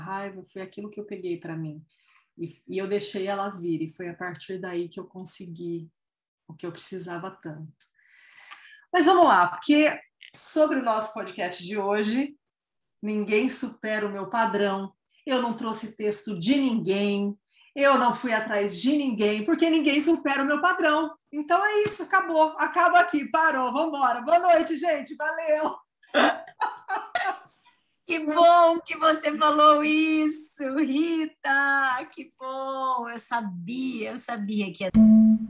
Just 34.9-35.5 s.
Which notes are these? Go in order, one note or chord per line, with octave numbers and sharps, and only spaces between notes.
A3